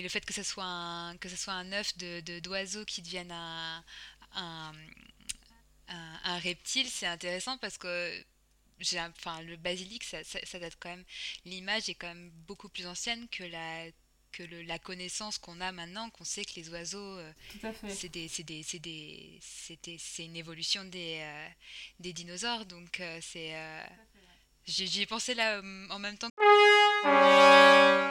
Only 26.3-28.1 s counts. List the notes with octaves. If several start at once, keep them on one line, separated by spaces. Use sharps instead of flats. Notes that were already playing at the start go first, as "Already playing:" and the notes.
G#4
G3 C#4